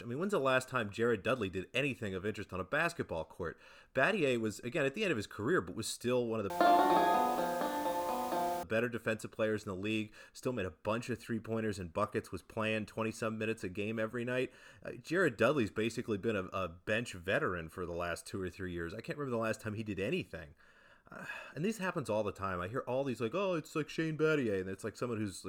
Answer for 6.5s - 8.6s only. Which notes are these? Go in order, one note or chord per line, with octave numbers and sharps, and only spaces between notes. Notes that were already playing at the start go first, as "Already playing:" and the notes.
Already playing: F3
F4
D4
F#4
F3
G#4
B3
F3
D4
F3
B3
F3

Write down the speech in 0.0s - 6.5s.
I mean, when's the last time Jared Dudley did anything of interest on a basketball court? Battier was again at the end of his career, but was still one of the